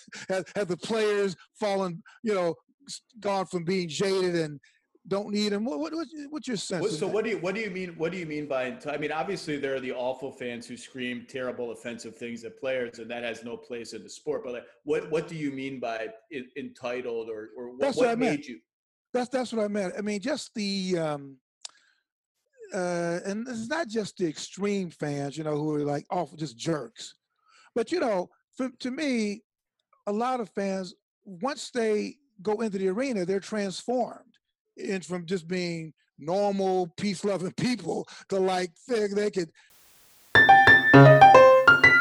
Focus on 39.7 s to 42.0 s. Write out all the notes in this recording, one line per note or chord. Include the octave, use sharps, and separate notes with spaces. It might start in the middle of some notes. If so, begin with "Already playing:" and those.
A6
G5
A6
C#3
D#5
G5
C5
F6
B6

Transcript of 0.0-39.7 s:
have, have the players fallen, you know, gone from being jaded and don't need him. What, what what's your sense? so what do you what do you mean? What do you mean by? I mean, obviously there are the awful fans who scream terrible, offensive things at players, and that has no place in the sport. But like, what what do you mean by entitled or or what, that's what, what I made meant. you? That's that's what I meant. I mean, just the. um uh, and it's not just the extreme fans, you know, who are like awful, just jerks. But you know, for, to me, a lot of fans once they go into the arena, they're transformed and from just being normal, peace loving people to like think they could